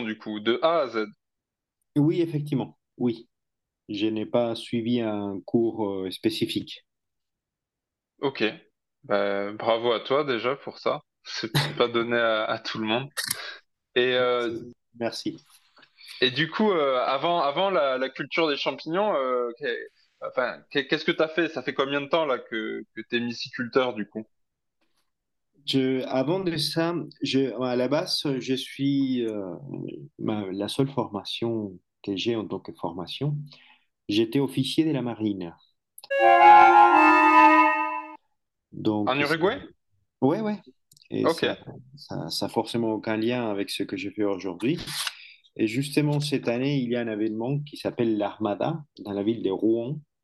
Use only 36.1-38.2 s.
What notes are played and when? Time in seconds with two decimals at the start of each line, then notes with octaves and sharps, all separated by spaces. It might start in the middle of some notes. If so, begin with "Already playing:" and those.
Already playing: C#5
36.19 F4 F5 G5
36.37 F#5 G#5
36.43 F4
36.55 G5 A5
36.66 F4
36.72 G#5 A#5
36.89 D#4 A5 B5
37.12 D#4